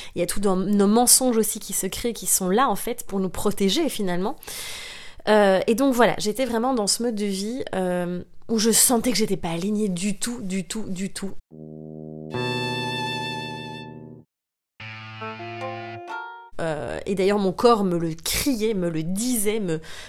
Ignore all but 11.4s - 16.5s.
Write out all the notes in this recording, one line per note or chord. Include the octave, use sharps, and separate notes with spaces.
D#2
B2 A5
A2
A3
F4
C4
F#4 A4 A#4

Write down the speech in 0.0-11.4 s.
il y a tous nos mensonges aussi qui se créent, qui sont là en fait pour nous protéger finalement. Euh, et donc voilà, j'étais vraiment dans ce mode de vie où je sentais que j'étais pas alignée du tout, du tout, du tout.